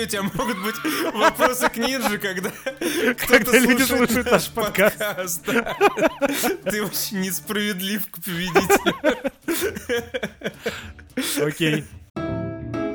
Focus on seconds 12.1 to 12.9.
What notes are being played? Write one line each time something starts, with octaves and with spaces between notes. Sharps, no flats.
F1 C3 D#3 G3 E4
D2 A2 C3 F3
D#1 A#1
A3 C4 C#4 E4 G#4